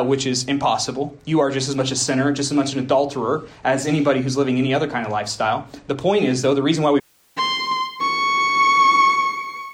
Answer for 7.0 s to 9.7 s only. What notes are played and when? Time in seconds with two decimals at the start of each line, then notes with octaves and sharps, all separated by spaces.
7.37 C6
8.00 C#6 C#7